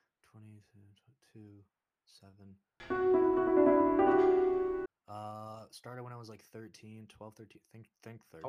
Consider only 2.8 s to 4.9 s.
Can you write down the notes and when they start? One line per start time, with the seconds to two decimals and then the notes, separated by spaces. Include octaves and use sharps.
2.90 F#4
3.14 E4
3.37 F#4
3.47 E4
3.57 D4
3.66 E4
3.99 G4
4.07 F#4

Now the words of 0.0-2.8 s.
22, 7.